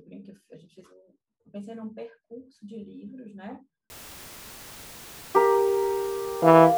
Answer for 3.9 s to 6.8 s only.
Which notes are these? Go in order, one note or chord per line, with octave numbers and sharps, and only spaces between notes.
G4 A#4 A#5
E3 F5